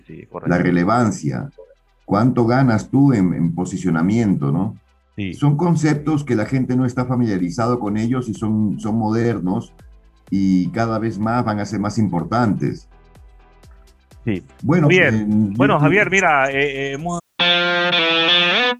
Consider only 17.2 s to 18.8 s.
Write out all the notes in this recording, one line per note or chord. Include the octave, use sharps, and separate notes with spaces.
F3
F3
E3
F3
B3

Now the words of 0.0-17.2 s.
sí, La relevancia. ¿Cuánto ganas tú en, posicionamiento, no? Son conceptos que la gente no está familiarizado con ellos y son, son modernos y cada vez más van a ser más importantes. Sí. Bueno, bueno Javier, mira, eh,